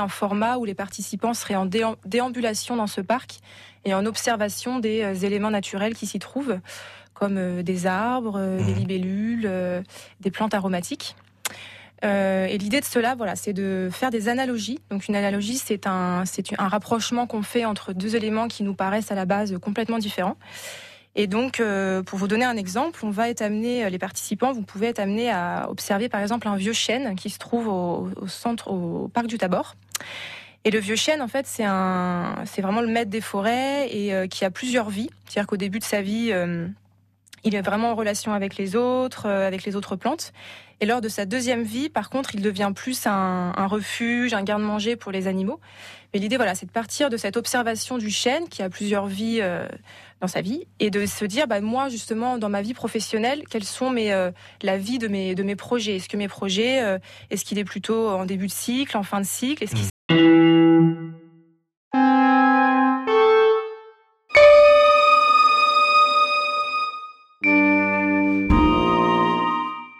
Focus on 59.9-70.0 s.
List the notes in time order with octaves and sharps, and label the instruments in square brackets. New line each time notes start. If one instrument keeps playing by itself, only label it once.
[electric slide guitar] E3
[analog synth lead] C4 [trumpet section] B4 G#5
[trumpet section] G#4 G5 C#6 [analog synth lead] A4
[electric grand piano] D5 C#7 [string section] D#6
[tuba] G2 [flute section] D4 [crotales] D7
[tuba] A#1 [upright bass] B3 D#4 [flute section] A#5 C6 D#6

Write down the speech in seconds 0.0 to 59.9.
un format où les participants seraient en déambulation dans ce parc et en observation des euh, éléments naturels qui s'y trouvent, comme des arbres, des mmh. libellules, des plantes aromatiques. et l'idée de cela, voilà, c'est de faire des analogies. Donc une analogie, c'est un, c'est un rapprochement qu'on fait entre deux éléments qui nous paraissent à la base complètement différents. Et donc, euh, pour vous donner un exemple, on va être amené, euh, les participants, vous pouvez être amenés à observer par exemple un vieux chêne qui se trouve au, centre, au parc du Tabor. Et le vieux chêne, en fait, c'est un, c'est vraiment le maître des forêts et euh, qui a plusieurs vies. C'est-à-dire qu'au début de sa vie, Il est vraiment en relation avec les autres, avec les autres plantes. Et lors de sa deuxième vie, par contre, il devient plus un, un refuge, un garde-manger pour les animaux. Mais l'idée, voilà, c'est de partir de cette observation du chêne qui a plusieurs vies euh, dans sa vie et de se dire, bah, moi, justement, dans ma vie professionnelle, quelles sont mes, euh, la vie de mes, de mes projets? Est-ce que mes projets, euh, est-ce qu'il est plutôt en début de cycle, en fin de cycle? Est-ce qu'il mmh.